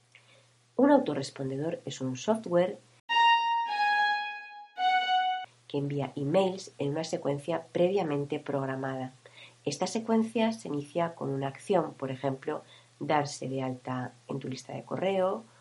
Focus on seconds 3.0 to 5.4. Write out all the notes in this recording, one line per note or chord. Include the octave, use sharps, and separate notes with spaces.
A#5
G#5
F#5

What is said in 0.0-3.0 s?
Un autorrespondedor es un software